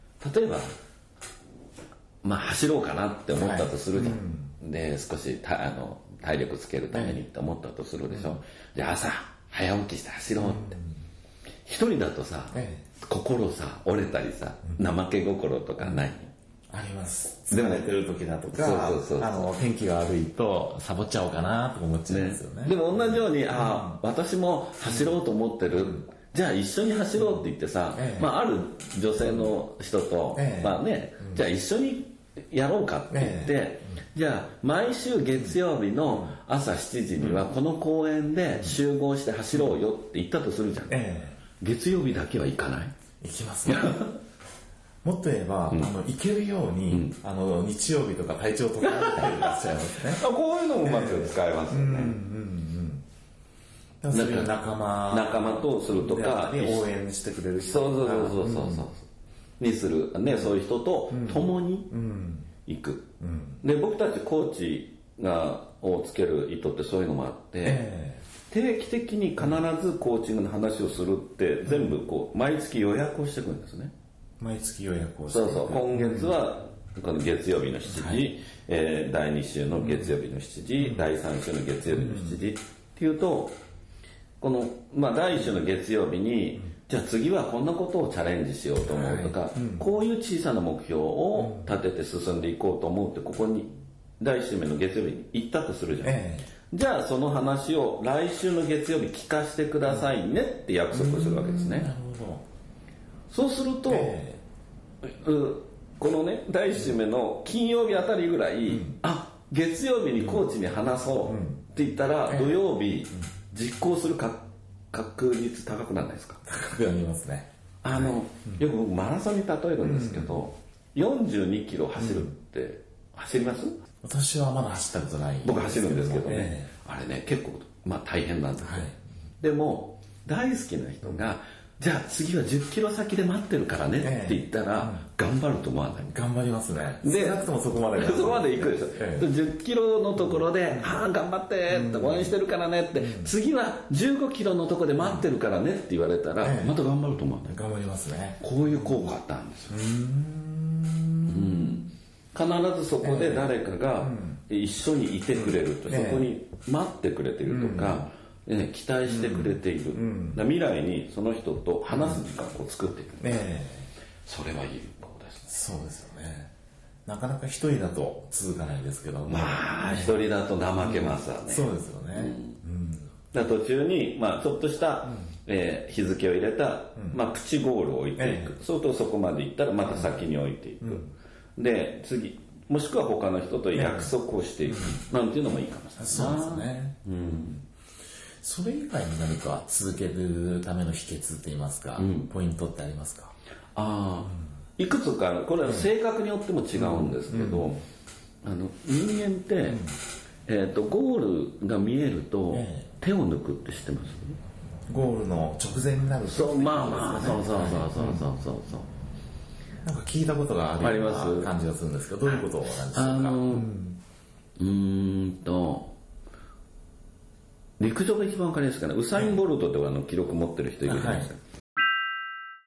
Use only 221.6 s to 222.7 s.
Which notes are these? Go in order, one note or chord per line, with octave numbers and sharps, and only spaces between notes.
E6 G6 B6 D#7 F7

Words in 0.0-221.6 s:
例えば、まあ、走ろうかなって思ったとするじゃん、で少したあの体力つけるためにって思ったとするでしょ、じゃあ朝早起きして走ろうって、一人だとさ、え心さ折れたりさ、怠け心とかない、あります。疲れてる時だとかそうそうそうあの天気が悪いとサボっちゃおうかなとか思っちゃうんねですよね。でも同じように、ああ私も走ろうと思ってる、じゃあ一緒に走ろうって言ってさ、ええ。まあ、ある女性の人と、ええ。まあね、じゃあ一緒にやろうかって言って、え じゃあ毎週月曜日の朝7時にはこの公園で集合して走ろうよって言ったとするじゃん、え月曜日だけは行かない？え行きますね。もっと言えば、あの行けるように、あの日曜日とか体調とかたりいらっしゃいますね こういうのもうまく使えますよね、仲間。仲間とするとかで応援してくれる人そうそうそうそうそうそうにするねそういう人と共に行く、で僕たちコーチがをつける意図ってそういうのもあって、え定期的に必ずコーチングの話をするって全部こう毎月予約をしていくんですね、え毎月予約をしてそうそう。今月は この月曜日の7時、えー第2週の月曜日の7時、第3週の月曜日の7時、っ ていうと この、まあ、第1週の月曜日に、じゃあ次はこんなことをチャレンジしようと思うとか、こういう小さな目標を立てて進んでいこうと思うってここに 第1週目の月曜日に行ったとするじゃん、え じゃあその話を来週の月曜日聞かせてくださいねって約束をするわけですね、なるほど。そうすると、えう このね第1週目の金曜日あたりぐらい、あ月曜日にコーチに話そうっ て言ったら、土曜日実行するか確率高くならないですか？高くなりますね。あの、よく僕マラソンに例えるんですけど、42キロ走るって、走ります？私はまだ走ったことない僕走るんですけどね、え。あれね結構まあ大変なんですよ、はい。でも大好きな人が、じゃあ次は10キロ先で待ってるからねって言ったら、頑張ると思わない？え頑張りますね。で少なくともそこまでそこまで行くでしょ、ええ。10キロのところで「ああ頑張って」って応援してるからねって、次は15キロのところで待ってるからねって言われたら、ええ。また頑張ると思わない？頑張りますね。こういう効果あったんですよ。うん。必ずそこで誰かが一緒にいてくれると、ええ。そこに待ってくれているとか、ね期待してくれている、だから未来にその人と話す時間を作っていく、えそれはいいことです。ねえそうですよね。なかなか一人だと続かないですけどまあ一人だと怠けますわね、そうですよね。だから途中に、まあ、ちょっとした、えー日付を入れた、まあ、プチゴールを置いていく、えそうするとそこまで行ったらまた先に置いていく、で次もしくは他の人と約束をしていく、なんていうのもいいかもしれないそうですねそれ以外に何か続けるための秘訣って言いますかポイントってありますか？ああ。いくつかこれは性格によっても違うんですけど、あの人間って、えー、とゴールが見えるとえ手を抜くって知ってます？ゴールの直前になるとそうまあまあそうそうそうそうそうそうそう。なんか聞いたことがあるようあります。な感じがするんですけどどういうことなんでしょうか？あのうーんと陸上が一番わかりやすいかな。ウサイン・ボルトってあの記録持ってる人いるじゃないですか、